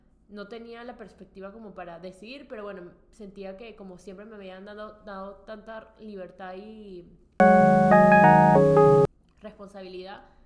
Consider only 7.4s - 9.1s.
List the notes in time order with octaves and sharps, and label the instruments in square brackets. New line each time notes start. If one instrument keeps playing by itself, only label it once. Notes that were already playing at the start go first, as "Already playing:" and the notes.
Already playing: [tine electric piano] F#3 G#3 C#5 F#5
D#3
F#3 D#5 G#5
G#5
D#3 F#5 A#5
C#4 G#4 C#5
G#4
C#3